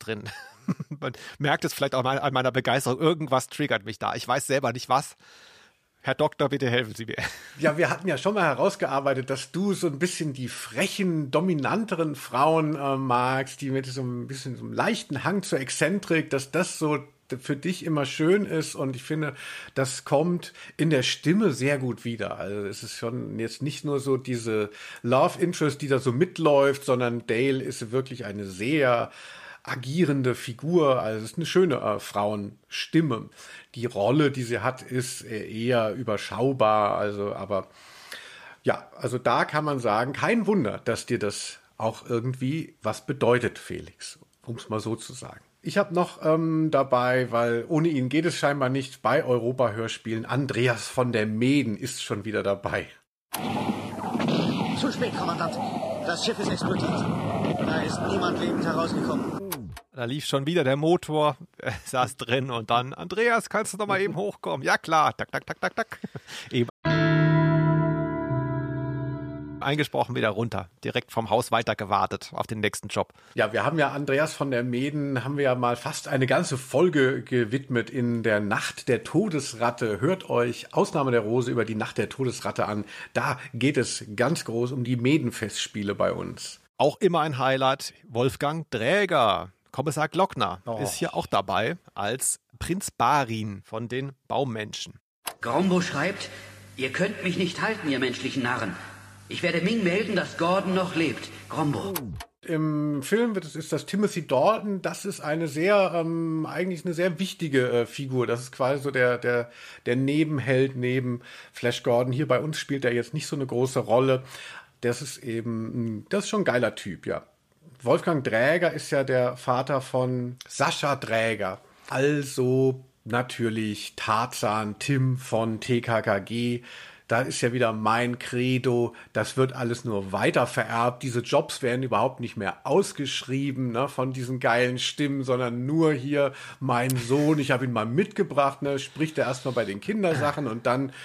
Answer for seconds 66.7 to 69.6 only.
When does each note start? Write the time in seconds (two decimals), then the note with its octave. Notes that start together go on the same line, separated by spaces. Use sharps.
66.85 D2 A2 D#3 E4
68.29 C3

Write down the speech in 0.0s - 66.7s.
drin. Man merkt es vielleicht auch mal an meiner Begeisterung. Irgendwas triggert mich da. Ich weiß selber nicht was. Herr Doktor, bitte helfen Sie mir. Ja, wir hatten ja schon mal herausgearbeitet, dass du so ein bisschen die frechen, dominanteren Frauen äh, magst, die mit so ein bisschen so einem leichten Hang zur Exzentrik, dass das so für dich immer schön ist und ich finde, das kommt in der Stimme sehr gut wieder. Also es ist schon jetzt nicht nur so diese Love Interest, die da so mitläuft, sondern Dale ist wirklich eine sehr agierende Figur. Also es ist eine schöne äh, Frauenstimme. Die Rolle, die sie hat, ist eher überschaubar. Also, aber ja, also da kann man sagen, kein Wunder, dass dir das auch irgendwie was bedeutet, Felix, um es mal so zu sagen. Ich habe noch ähm, dabei, weil ohne ihn geht es scheinbar nicht bei Europa-Hörspielen. Andreas von der Meden ist schon wieder dabei. Zu spät, Kommandant. Das Schiff ist explodiert. Da ist niemand lebend herausgekommen. Da lief schon wieder der Motor, er saß drin und dann, Andreas, kannst du noch mal eben hochkommen? Ja klar, tak, tak, tak, tak, tak. Eben